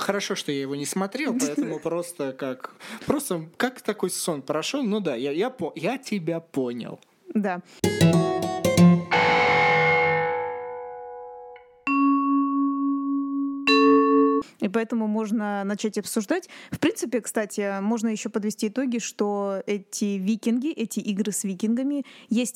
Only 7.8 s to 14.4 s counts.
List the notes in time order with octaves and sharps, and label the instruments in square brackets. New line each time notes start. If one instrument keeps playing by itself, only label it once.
[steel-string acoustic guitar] G#4
E3
F#4
F#4
C5
F3
[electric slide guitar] B4 F#5 G#5 A5
[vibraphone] C#4
C#4 A4